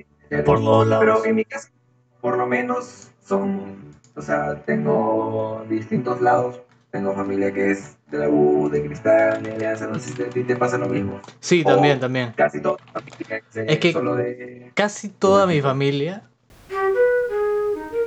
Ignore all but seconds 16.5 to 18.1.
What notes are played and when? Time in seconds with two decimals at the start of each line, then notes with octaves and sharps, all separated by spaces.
16.71 G4
16.94 B4
17.29 G#4
17.75 D#4
17.92 A#4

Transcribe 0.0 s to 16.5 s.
también. Por los lados. Pero en mi caso, por lo menos son, o sea, tengo distintos lados. Tengo familia que es de la U, de Cristal, de Alianza, no sé si a ti te pasa lo mismo. Sí, también, también. Casi toda familia es, que- solo de... Casi toda mi familia